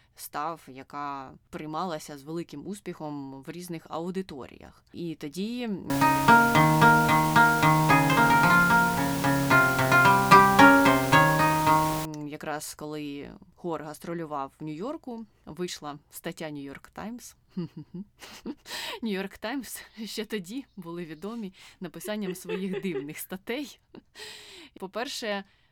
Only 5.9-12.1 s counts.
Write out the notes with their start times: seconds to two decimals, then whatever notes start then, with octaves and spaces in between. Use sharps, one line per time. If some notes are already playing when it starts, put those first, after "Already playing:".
Already playing: C#3
6.01 D#4
6.28 A#3
6.55 D#3
6.81 A#3
7.09 D#3
7.36 A#3
7.63 D#3
7.89 C#3 G#4
8.10 C5
8.17 A#3
8.30 A#4
8.43 F3
8.50 F4
8.70 A#3
8.97 C#3
9.24 C#3
9.50 C3 F4
9.79 C3
9.92 F4
10.05 G3
10.31 G3 G4
10.59 C#4 A#4
10.85 C3 C5
11.12 D#3 C#5
11.39 D#4
11.67 D#3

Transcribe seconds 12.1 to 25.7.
якраз коли хор гастролював в Нью-Йорку, вийшла стаття Нью-Йорк Таймс. Нью-Йорк Таймс ще тоді були відомі написанням своїх дивних статей. По-перше,